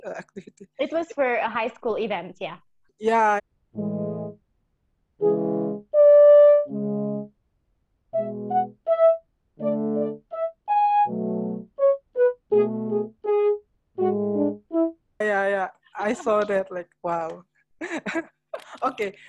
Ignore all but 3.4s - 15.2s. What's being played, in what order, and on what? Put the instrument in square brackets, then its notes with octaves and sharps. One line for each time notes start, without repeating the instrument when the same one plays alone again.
[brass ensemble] A2 E3 G#3
C#3 E3 G#3 G#4
D5
C#3 G#3
B2 G#3 E5
F#5
E5
D3 A3 D5
D5
E5
G#5
B2 F#3 A3
C#5
B4
B2 A3 G#4
G#4
G#4
A2 G#3 F#4
D4
E4